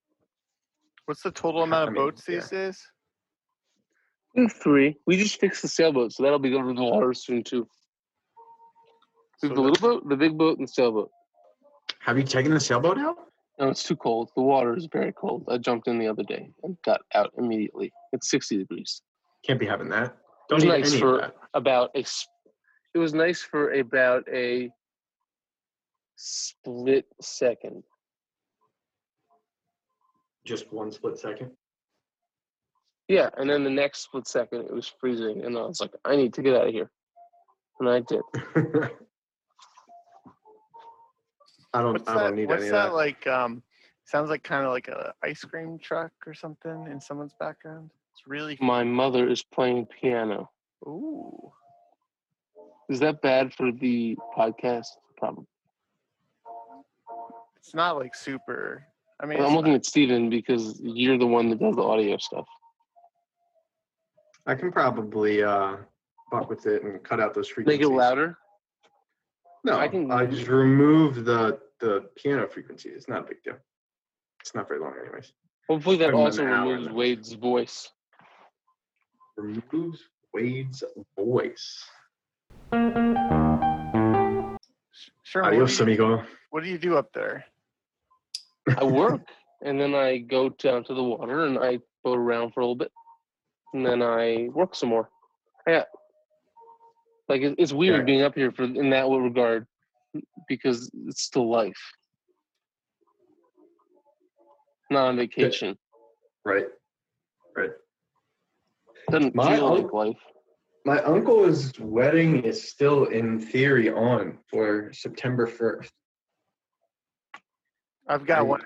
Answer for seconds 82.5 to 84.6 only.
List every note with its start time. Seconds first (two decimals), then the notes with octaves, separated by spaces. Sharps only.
82.72 A#3
82.96 A#3
83.16 G5
83.31 D#2
83.62 G5
83.94 A2
84.14 G4